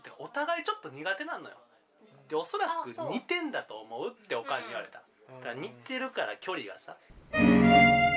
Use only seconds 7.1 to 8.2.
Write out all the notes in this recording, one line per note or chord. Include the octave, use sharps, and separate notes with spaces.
D#2 C#3 F#3 A#3 D4 D#5
F5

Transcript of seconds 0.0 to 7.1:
お互いちょっと苦手なのよでおそらく似てんだと思うっておかんに言われた、うん。だから似てるから距離がさ。